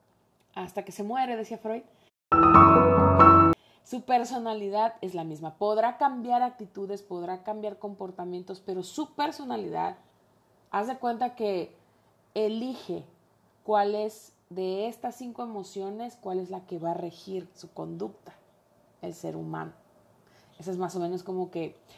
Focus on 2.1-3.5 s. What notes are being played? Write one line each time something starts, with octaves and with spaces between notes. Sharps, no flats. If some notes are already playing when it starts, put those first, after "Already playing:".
E3 E6
D#6
F#2 C#6 E6
B3
F#2
E3 C#6 E6